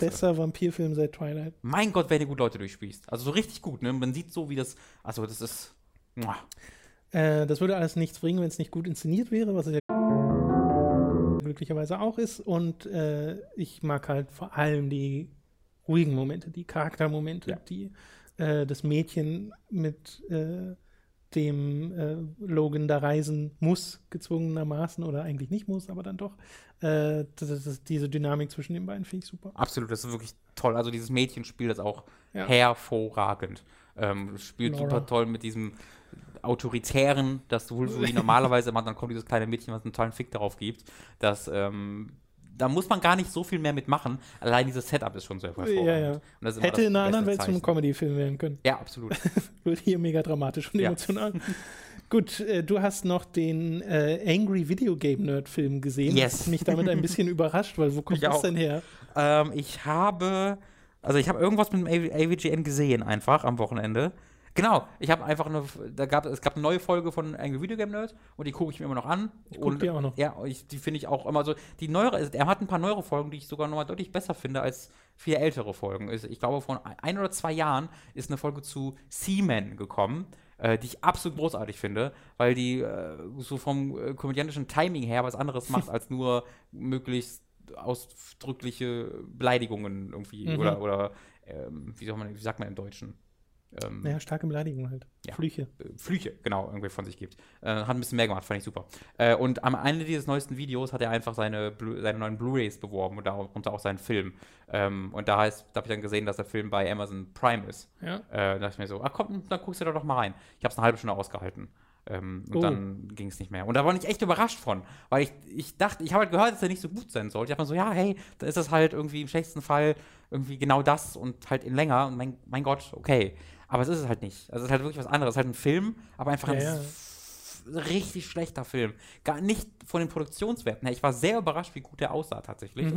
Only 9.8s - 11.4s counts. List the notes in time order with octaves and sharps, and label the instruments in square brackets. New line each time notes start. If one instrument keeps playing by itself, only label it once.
[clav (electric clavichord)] A3 F4
C#3
E2
F2 F#4
D3
F2
E2